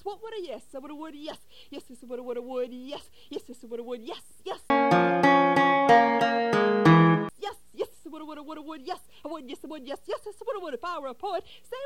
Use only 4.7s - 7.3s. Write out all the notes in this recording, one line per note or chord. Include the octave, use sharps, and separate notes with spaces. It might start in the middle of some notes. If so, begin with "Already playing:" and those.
Already playing: A#3 C#4
F3
C#4
C#4
A#3
A#3
G#3
E3